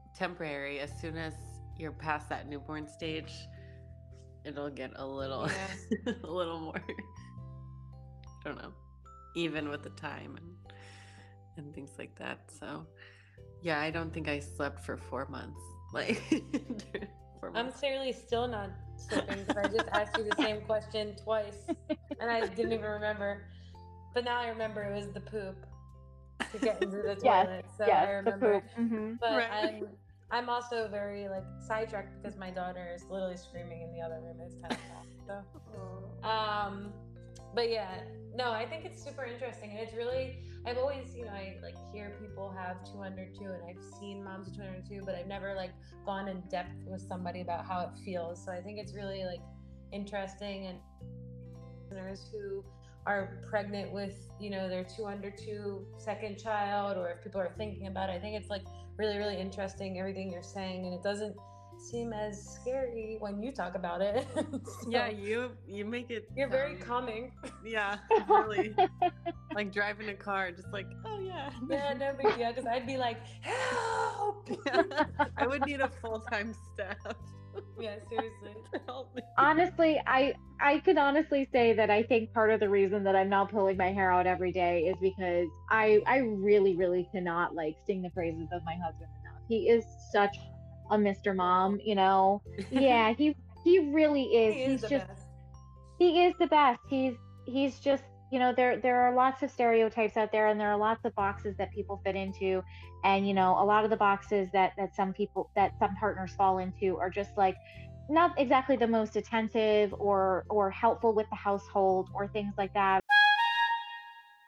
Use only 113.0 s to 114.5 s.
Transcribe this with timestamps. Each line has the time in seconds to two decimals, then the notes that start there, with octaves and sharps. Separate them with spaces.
113.09 G#5
113.38 A#5